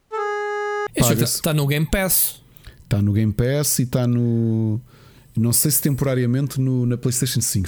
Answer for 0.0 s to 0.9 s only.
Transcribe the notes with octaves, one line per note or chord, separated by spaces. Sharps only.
A4
G#4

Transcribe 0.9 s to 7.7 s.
Está no Game Pass. Está no Game Pass e está no. Não sei se temporariamente no, na PlayStation 5.